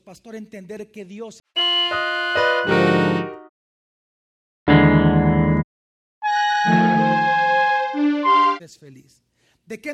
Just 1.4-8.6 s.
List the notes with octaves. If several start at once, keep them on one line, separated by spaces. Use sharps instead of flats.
F4 F#7
D#5 D#6 F#6
B4 D5 D#5
G#2 D3 F3 D#4 F#4 G4 A#4
D#2 D3 E3 G#3
G#5 F#6 A#6
D#3 F3 A3
C5
D4
G4 F5 C6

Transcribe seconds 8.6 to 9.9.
es feliz? ¿De qué